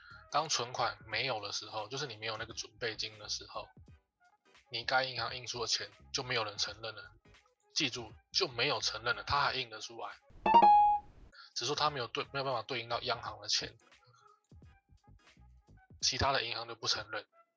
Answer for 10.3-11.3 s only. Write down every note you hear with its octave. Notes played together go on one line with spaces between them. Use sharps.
A5
A#5
G#5